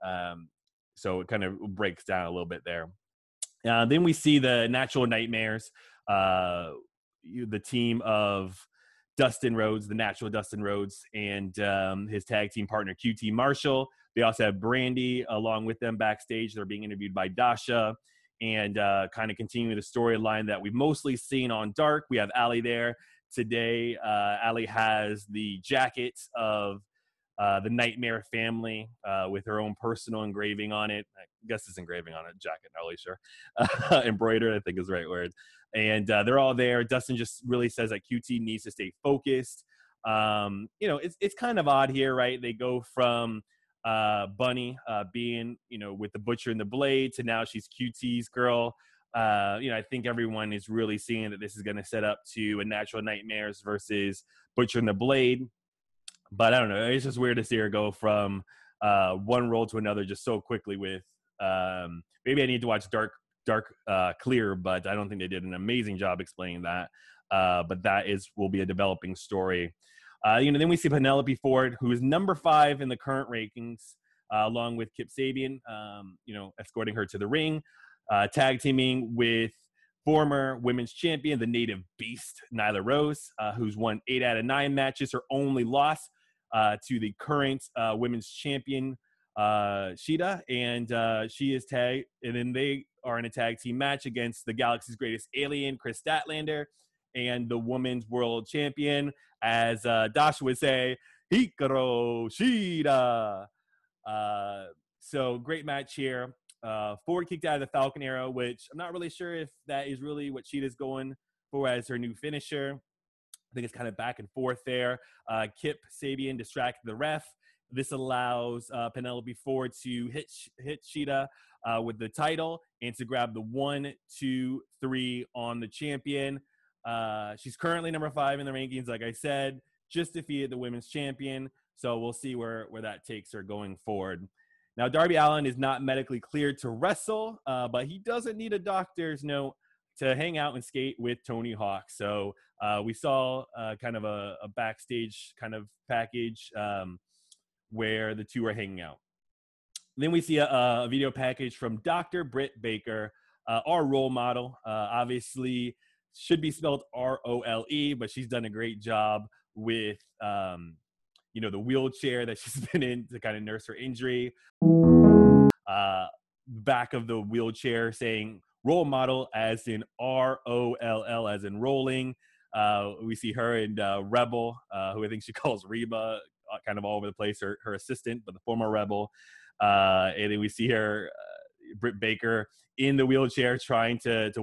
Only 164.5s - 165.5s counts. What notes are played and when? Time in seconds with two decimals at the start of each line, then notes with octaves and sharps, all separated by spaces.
164.62 E3
164.83 E2
165.04 G#3
165.23 C#3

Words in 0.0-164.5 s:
Um, so it kind of breaks down a little bit there. Uh, then we see the Natural Nightmares. Uh, the team of Dustin Rhodes, the natural Dustin Rhodes, and um, his tag team partner QT Marshall. They also have Brandi along with them backstage. They're being interviewed by Dasha and uh, kind of continuing the storyline that we've mostly seen on Dark. We have Allie there today. Uh, Allie has the jacket of uh, the Nightmare family uh, with her own personal engraving on it. I guess it's engraving on a jacket, not really sure. embroidered, I think is the right word and uh, they're all there. Dustin just really says that QT needs to stay focused. Um, you know, it's it's kind of odd here, right? They go from uh, Bunny being, you know, with the butcher and the blade to now she's QT's girl. Uh, you know, I think everyone is really seeing that this is going to set up to a natural nightmares versus butcher and the blade. But I don't know. It's just weird to see her go from uh, one role to another just so quickly. With um, maybe I need to watch Dark dark uh, clear, but I don't think they did an amazing job explaining that. Uh, but that is will be a developing story. Uh, you know, then we see Penelope Ford, who is number five in the current rankings, uh, along with Kip Sabian. Um, you know, escorting her to the ring, uh, tag teaming with former women's champion, the native beast Nyla Rose, uh, who's won eight out of nine matches. Her only loss to the current women's champion uh, Shida, and uh, she is tag, and then they are in a tag team match against the galaxy's greatest alien, Kris Statlander, and the women's world champion, as uh, Dash would say, Hikaru Shida. Uh, so great match here. Uh, Ford kicked out of the Falcon Arrow, which I'm not really sure if that is really what Shida's going for as her new finisher. I think it's kind of back and forth there. Uh, Kip Sabian distracted the ref this allows uh, Penelope Ford to hit hit Shida uh, with the title and to grab the one, two, three on the champion. Uh, she's currently number five in the rankings, like I said, just defeated the women's champion. So we'll see where where that takes her going forward. Now, Darby Allin is not medically cleared to wrestle, uh, but he doesn't need a doctor's note to hang out and skate with Tony Hawk. So uh, we saw uh, kind of a, a, backstage kind of package um, where the two are hanging out. Then we see a, a video package from Dr. Britt Baker, uh, our role model. Uh, obviously, should be spelled R O L E, but she's done a great job with um, you know the wheelchair that she's been in to kind of nurse her injury.